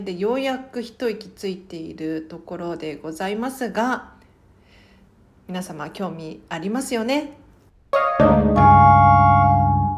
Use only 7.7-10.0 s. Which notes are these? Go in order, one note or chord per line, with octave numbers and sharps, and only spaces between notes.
C#5 D#5 F5
D2 G#2 D4 D#4
C#2 G2 F5 G#5 C#6